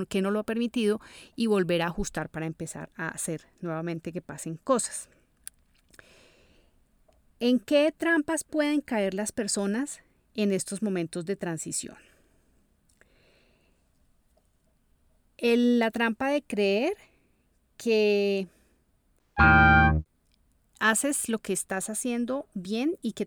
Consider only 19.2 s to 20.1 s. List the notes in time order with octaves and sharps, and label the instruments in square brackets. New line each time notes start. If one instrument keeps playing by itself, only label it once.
[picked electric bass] D#2 D#3 [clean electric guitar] A2 [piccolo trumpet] G5 [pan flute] F6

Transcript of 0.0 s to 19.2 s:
qué no lo ha permitido y volver a ajustar para empezar a hacer nuevamente que pasen cosas. ¿En qué trampas pueden caer las personas en estos momentos de transición. la trampa de creer que